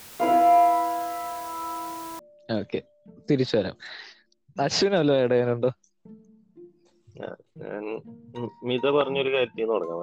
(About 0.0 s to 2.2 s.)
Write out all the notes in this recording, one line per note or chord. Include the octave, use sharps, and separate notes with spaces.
E4 B4 F5